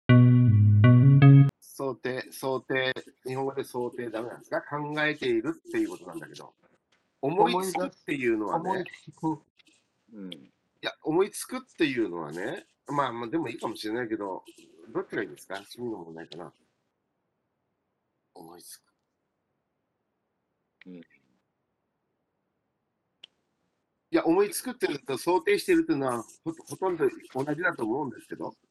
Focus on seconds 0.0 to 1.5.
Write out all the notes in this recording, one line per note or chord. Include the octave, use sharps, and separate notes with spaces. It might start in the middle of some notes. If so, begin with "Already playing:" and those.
B2
G#2
B2
C#3
C#3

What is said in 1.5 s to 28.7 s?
想定、想定、日本語で想定ダメなんですか？考えているっていうことなんだけど、思いつくっていうのはね。うん。いや、思いつくっていうのはね、まあまあ、でもいいかもしれないけど、どっちがいいですか？趣味の問題かな。思いつく。うんいや、思いつくっていうのと想定しているっていうのはほほとんど同じだと思うんですけど。